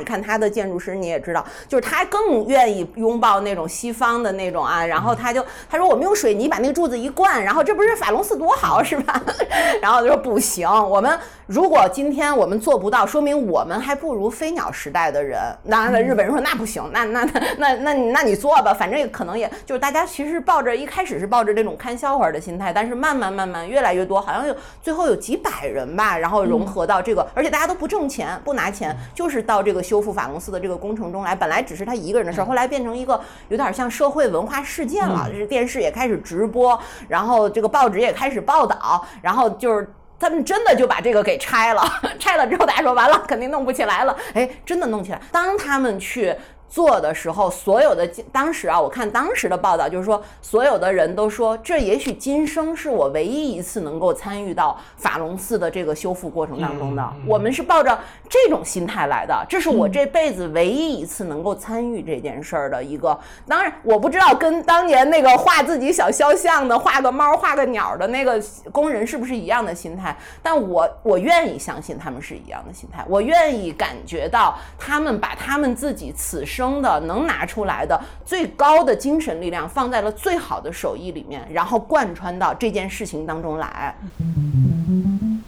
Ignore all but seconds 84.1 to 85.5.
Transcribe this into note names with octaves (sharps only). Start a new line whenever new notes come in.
E3
D3
C3
F#3
E3
F#3
G3
A3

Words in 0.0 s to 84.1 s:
你看他的建筑师，你也知道，就是他更愿意拥抱那种西方的那种啊。然后他就他说我们用水泥把那个柱子一灌，然后这不是法隆寺多好是吧？然后。说不行，我们如果今天我们做不到，说明我们还不如飞鸟时代的人。那日本人说那不行，那 那那那那那你做吧，反正也可能也就是大家其实抱着一开始是抱着这种看笑话的心态，但是慢慢慢慢越来越多，好像有最后有几百人吧，然后融合到这个，而且大家都不挣钱，不拿钱，就是到这个修复法隆寺的这个工程中来。本来只是他一个人的事儿，后来变成一个有点像社会文化事件了，就是电视也开始直播，然后这个报纸也开始报道，然后就是。他们真的就把这个给拆了，拆了之后，大家说完了，肯定弄不起来了。哎，真的弄起来。当他们去。做的时候，所有的当时啊，我看当时的报道，就是说，所有的人都说，这也许今生是我唯一一次能够参与到法隆寺的这个修复过程当中的。我们是抱着这种心态来的，这是我这辈子唯一一次能够参与这件事儿的一个。当然，我不知道跟当年那个画自己小肖像的、画个猫、画个鸟的那个工人是不是一样的心态，但我我愿意相信他们是一样的心态，我愿意感觉到他们把他们自己此生。生的能拿出来的最高的精神力量放在了最好的手艺里面，然后贯穿到这件事情当中来。